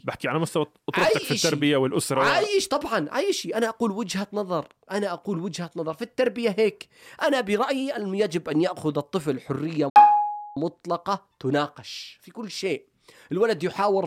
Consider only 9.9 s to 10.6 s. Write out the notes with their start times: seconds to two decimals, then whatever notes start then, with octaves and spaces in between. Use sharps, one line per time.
9.96 G#5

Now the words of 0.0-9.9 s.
بحكي على مستوى اطروحتك في. التربية والأسرة. عايش طبعا عايشي أنا أقول وجهة نظر. أنا أقول وجهة نظر في التربية هيك. أنا برأيي أن يجب أن يأخذ الطفل حرية